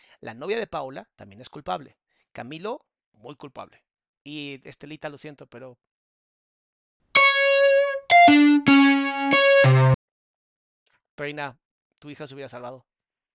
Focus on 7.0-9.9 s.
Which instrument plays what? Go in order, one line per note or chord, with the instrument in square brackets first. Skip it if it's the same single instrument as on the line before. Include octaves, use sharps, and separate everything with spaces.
[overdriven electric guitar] C#5
F5
D4
C#4
C#5
C3